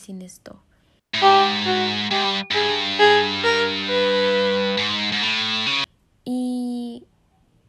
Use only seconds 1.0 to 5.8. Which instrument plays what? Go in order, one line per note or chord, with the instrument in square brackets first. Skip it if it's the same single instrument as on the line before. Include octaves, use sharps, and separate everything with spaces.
[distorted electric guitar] A2
[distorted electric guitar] G#2 [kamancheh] G4
[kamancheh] F#4
[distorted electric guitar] G#2 [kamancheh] G4
[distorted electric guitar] G2
[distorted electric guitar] G2 [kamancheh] G#4
[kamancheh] G#4
A#4
B4
[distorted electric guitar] G#2
G#2
A2
C#3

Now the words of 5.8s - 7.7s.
Y